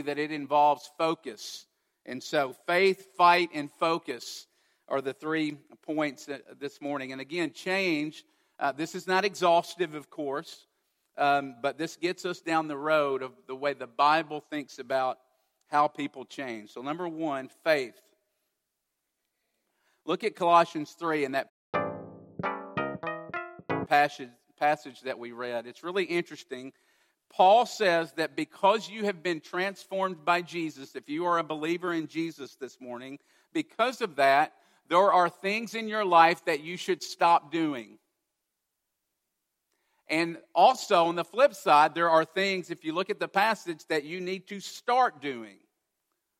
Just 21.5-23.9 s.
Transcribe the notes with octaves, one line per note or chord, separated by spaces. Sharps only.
A1 G2 C4 D4 G#4 D5
G3 A3 C#4 A4 B4 D5
C#2 A#4 D#5
E3 D#5
F4 E5
A1 A2 C#3 B4 C#5